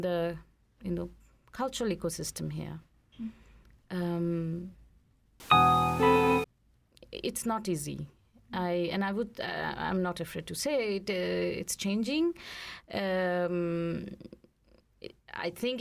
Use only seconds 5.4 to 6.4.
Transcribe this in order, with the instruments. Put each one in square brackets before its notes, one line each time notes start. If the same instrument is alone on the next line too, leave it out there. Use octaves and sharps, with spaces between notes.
[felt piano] E1 F#5 G#5 [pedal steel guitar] D#6
[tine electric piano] C4 B5 [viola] A4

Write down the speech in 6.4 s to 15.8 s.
it's not easy. I and I would uh, I'm not afraid to say it. Uh, it's changing. Um, I think